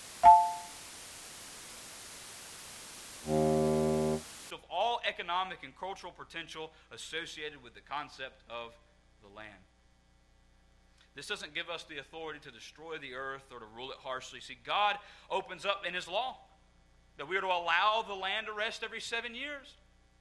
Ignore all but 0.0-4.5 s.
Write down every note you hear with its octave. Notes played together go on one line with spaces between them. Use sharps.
F5 A5
D#2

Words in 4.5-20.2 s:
of all economic and cultural potential associated with the concept of the land. This doesn't give us the authority to destroy the earth or to rule it harshly. See, God opens up in His law that we are to allow the land to rest every seven years.